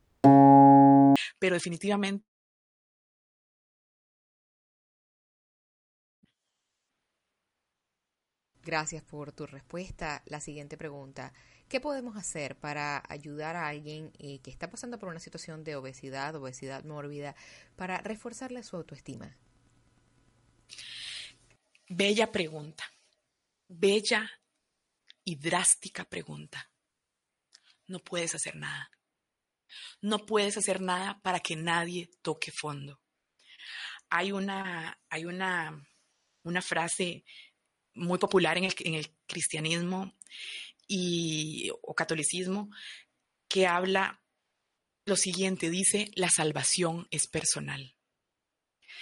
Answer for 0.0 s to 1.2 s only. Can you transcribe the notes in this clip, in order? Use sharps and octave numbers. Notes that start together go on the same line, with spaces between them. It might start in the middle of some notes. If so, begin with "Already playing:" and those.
C#3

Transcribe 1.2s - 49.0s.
Pero definitivamente Gracias por tu respuesta. La siguiente pregunta, ¿qué podemos hacer para ayudar a alguien eh, que está pasando por una situación de obesidad, obesidad mórbida, para reforzarle su autoestima? Bella pregunta, bella y drástica pregunta. No puedes hacer nada. No puedes hacer nada para que nadie toque fondo. Hay una, hay una, una frase muy popular en el, en el cristianismo y, o catolicismo que habla lo siguiente, dice, la salvación es personal.